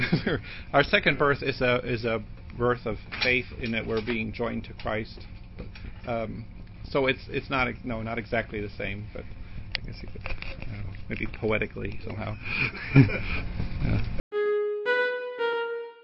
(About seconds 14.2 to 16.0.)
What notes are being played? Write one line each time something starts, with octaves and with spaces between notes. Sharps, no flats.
G#4
B4
A#4